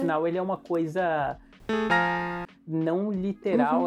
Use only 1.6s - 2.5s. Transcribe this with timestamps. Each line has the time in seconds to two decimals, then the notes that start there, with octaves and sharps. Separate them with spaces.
1.69 A3 G#4
1.90 F3 F5 G#5 A#5 F6 A#6